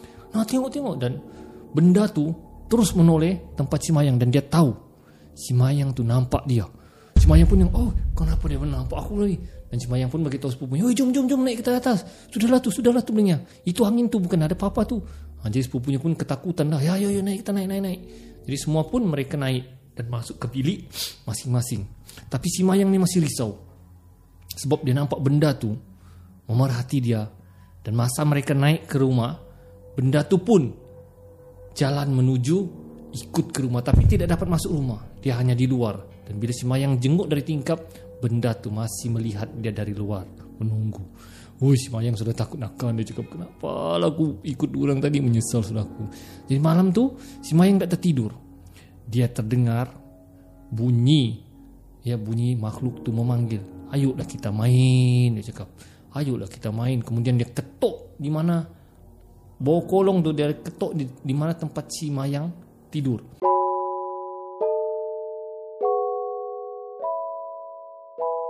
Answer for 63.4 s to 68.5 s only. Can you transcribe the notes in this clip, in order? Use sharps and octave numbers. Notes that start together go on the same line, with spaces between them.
F#4 C#5 G#5 B5
A4 D#5 A5
G#4 B4 F#5 C#6
C#5 E5 B5
B4 E5 G#5 B5